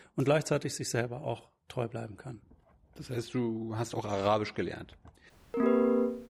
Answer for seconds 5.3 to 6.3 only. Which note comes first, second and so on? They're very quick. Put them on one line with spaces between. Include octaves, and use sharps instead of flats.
A#4 C4 A#3 G4 B4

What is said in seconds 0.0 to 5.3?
und gleichzeitig sich selber auch treu bleiben kann. Das heißt, du hast auch Arabisch gelernt?